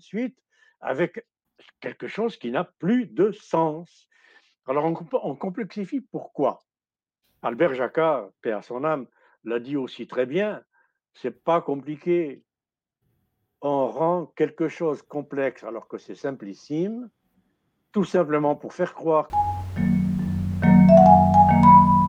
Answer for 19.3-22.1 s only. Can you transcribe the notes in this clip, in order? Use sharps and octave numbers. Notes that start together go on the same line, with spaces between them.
F#2 G#5
D#3 F#3 A#3
F#2
D#3 F#3 A#3
E5
F#5
F#2 G#5
G#5
D#3 F#3 A#3
B5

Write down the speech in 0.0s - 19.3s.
de suite, avec quelque chose qui n'a plus de sens. Alors on, complexifie pourquoi Albert Jacquard, paix à son âme, l'a dit aussi très bien, c'est pas compliqué on rend quelque chose complexe alors que c'est simplissime, tout simplement pour faire croire